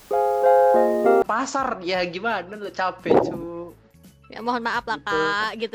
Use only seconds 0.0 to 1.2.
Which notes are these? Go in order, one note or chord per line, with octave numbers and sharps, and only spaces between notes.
G#4 C5 F5 G#5
G#4 C5 F5 G#5
A#3 F4 G#4 D#5
C4 G4 A#4 F5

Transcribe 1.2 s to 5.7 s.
pasar. Ya gimana lo capek cu. ya mohon maaf lah Gitu. kak gitu